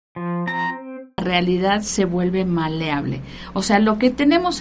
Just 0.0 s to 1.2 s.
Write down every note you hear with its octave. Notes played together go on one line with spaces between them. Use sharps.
F3
C4 A#5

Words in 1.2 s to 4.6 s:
realidad se vuelve maleable. O sea, lo que tenemos